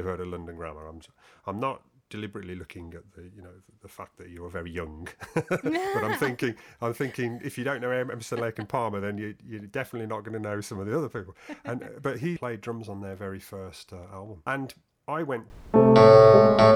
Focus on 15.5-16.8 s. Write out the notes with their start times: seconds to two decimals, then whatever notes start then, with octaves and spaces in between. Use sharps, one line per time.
15.74 C3 A3
15.96 A2
16.33 G#3
16.59 A2